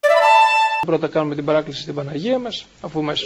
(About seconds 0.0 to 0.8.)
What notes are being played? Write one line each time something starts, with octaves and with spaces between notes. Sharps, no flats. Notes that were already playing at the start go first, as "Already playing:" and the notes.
D5
E5
B5
A5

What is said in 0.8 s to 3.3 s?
πρώτα κάνουμε την παράκληση στην Παναγία μας αφού είμαστε